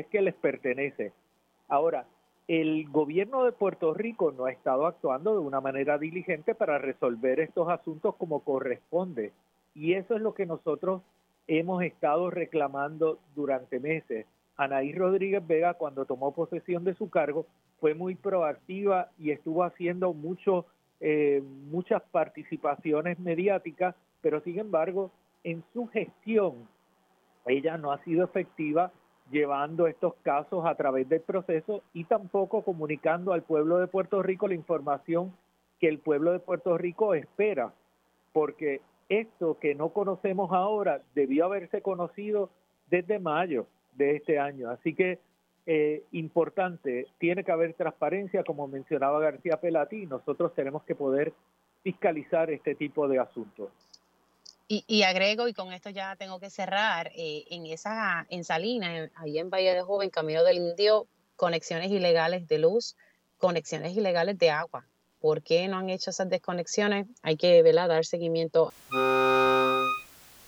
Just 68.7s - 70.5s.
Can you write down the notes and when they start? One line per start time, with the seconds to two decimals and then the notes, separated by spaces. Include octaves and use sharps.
68.92 C3 D#6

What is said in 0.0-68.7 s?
es que les pertenece. Ahora, el gobierno de Puerto Rico no ha estado actuando de una manera diligente para resolver estos asuntos como corresponde. Y eso es lo que nosotros hemos estado reclamando durante meses. Anaí Rodríguez Vega, cuando tomó posesión de su cargo, fue muy proactiva y estuvo haciendo mucho, eh, muchas participaciones mediáticas, pero sin embargo, en su gestión, ella no ha sido efectiva llevando estos casos a través del proceso y tampoco comunicando al pueblo de Puerto Rico la información que el pueblo de Puerto Rico espera, porque esto que no conocemos ahora debió haberse conocido desde mayo de este año. Así que eh, importante, tiene que haber transparencia, como mencionaba García Pelati, y nosotros tenemos que poder fiscalizar este tipo de asuntos. Y, agrego, y con esto ya tengo que cerrar, eh, en esa, en Salinas, ahí en Valle de Joven, Camino del Indio, conexiones ilegales de luz, conexiones ilegales de agua. ¿Por qué no han hecho esas desconexiones? Hay que dar seguimiento